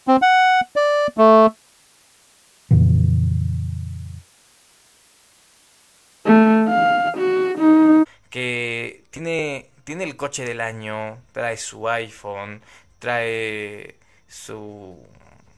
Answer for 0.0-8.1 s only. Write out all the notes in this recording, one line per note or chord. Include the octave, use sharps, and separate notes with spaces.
C4
F#5
D5
A3
F2 A#2 C#3 E3
A3
F5
F#4
D#4